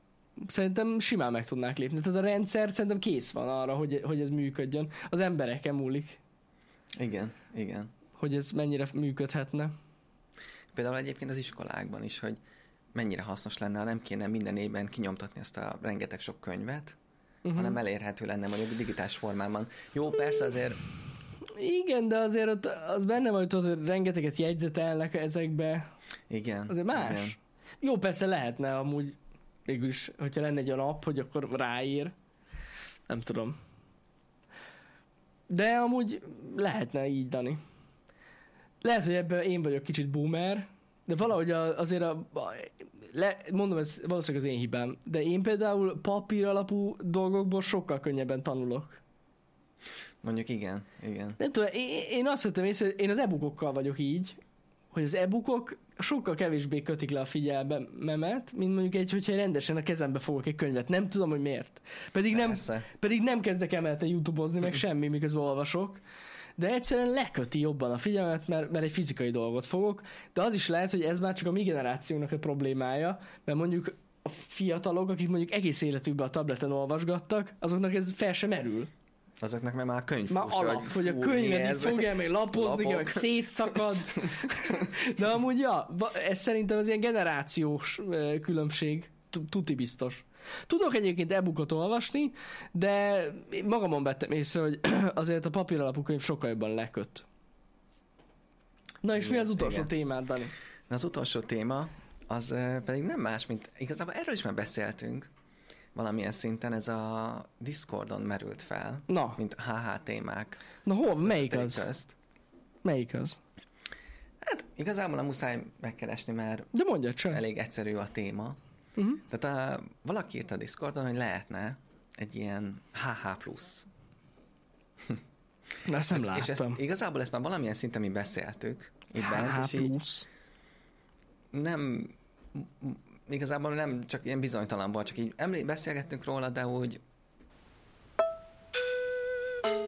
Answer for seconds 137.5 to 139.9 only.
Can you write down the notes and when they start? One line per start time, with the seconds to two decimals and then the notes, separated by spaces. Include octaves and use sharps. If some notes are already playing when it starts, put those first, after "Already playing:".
138.19 E5
138.74 B4
139.64 A3 G#4